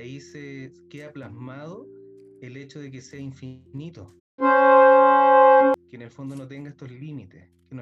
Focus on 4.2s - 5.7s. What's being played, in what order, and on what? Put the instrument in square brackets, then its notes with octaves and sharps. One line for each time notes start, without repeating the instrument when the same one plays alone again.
[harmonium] C#4 C5